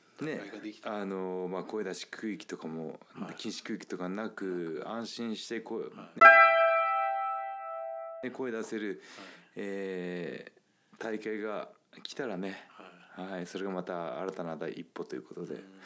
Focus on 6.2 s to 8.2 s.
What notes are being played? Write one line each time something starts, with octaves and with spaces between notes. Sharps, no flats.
E5 G5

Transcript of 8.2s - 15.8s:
ね、声出せる、えー大会が来たらね、ははい、それがまた新たな第一歩ということで、い